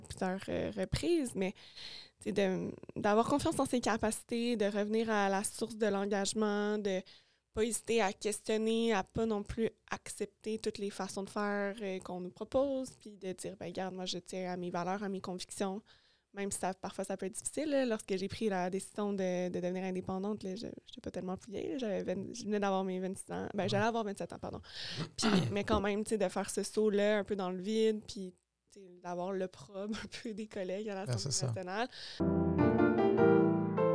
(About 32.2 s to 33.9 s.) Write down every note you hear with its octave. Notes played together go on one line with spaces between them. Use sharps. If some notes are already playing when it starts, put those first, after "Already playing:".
Already playing: F2 E3 G3
A#2 A3 D4
D4 F4
E4 G4
A2 E3 G3 G4 A#4
E3 A4 C5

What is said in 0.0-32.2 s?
plusieurs euh, reprises mais d'avoir confiance en ses capacités de revenir à la source de l'engagement de pas hésiter à questionner, à pas non plus accepter toutes les façons de faire euh, qu'on nous propose, puis de dire, ben regarde, moi je tiens à mes valeurs, à mes convictions, même si ça, parfois ça peut être difficile. là. lorsque j'ai pris la décision de, de devenir indépendante, là, je n'étais pas tellement plus vieille. J'avais 20 je venais d'avoir mes 26 ans, ben j'allais avoir 27 ans, pardon. Puis, mais quand même, tu sais, de faire ce saut-là un peu dans le vide, puis tu sais, d'avoir le probe un peu des collègues à l'Assemblée ça. nationale,